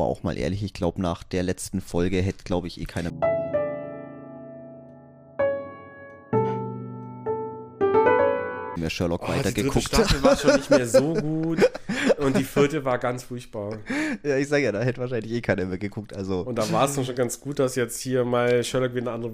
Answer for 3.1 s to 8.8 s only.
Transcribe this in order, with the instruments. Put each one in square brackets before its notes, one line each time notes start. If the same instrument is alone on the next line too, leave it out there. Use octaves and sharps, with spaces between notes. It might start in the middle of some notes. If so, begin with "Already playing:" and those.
Already playing: [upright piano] E2 C#3 E3
E5
D5
C#5
B2 G3 A4
A4
G4
A4
B4
C#5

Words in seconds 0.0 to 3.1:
auch mal ehrlich. Ich glaube, nach der letzten Folge hätte, glaube ich, eh keiner